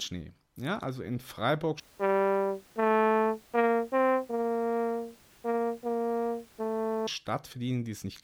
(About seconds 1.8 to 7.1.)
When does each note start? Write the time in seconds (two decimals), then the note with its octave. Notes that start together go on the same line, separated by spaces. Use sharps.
2.00 G3
2.78 A3
3.54 A#3
3.92 C4
4.30 A#3
5.45 A#3
5.84 A#3
6.60 A3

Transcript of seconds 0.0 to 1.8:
Schnee. Ja, also in Freiburg